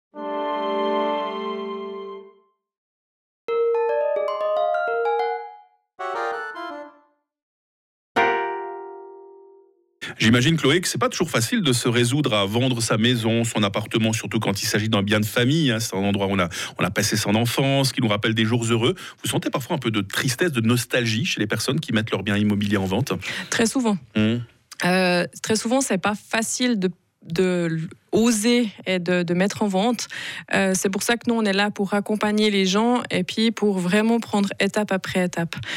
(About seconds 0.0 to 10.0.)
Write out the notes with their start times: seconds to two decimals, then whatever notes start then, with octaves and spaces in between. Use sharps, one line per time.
0.16 G3 A3 D4 C6
3.48 A#4
3.75 A5
3.89 D5
4.01 D#5
4.16 G#4
4.28 C6
4.41 D#5
4.57 F5
4.74 F6
4.87 A#4
5.05 G#5
5.19 F#5
5.99 F#4 G4 C#5 E5 F#5
6.14 F4 G#4 A#4 D5 G5 A#5
6.32 A4 F#6
6.55 E4 F4 C6
6.70 D4
8.16 F4 G4 A#4 F#5